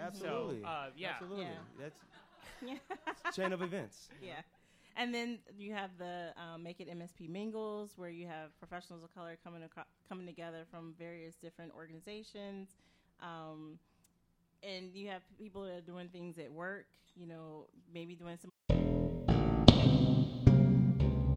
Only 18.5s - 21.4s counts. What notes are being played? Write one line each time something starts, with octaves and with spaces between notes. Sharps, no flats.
E1
A1 A#2 D3
E1 B1
B2 D3 G3 C4
C3 F#3 G3 A#3
C#2 C3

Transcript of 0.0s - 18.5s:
Absolutely. So, uh, yeah. Absolutely. Yeah. That's Yeah. chain of events. yeah. And then you have the um, Make It MSP Mingles, where you have professionals of color coming aco- coming together from various different organizations. Um, and you have people that are doing things at work, you know, maybe doing some